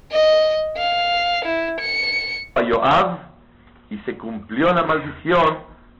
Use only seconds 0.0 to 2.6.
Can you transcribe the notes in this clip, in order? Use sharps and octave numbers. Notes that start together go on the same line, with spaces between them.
D#5
F5
E4
C#7